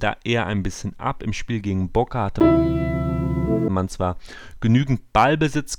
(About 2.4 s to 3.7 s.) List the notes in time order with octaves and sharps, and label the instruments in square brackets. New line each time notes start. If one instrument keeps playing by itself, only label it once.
[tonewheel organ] D2 C3 F3 [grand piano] E4
[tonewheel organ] C3 F3 A3 E4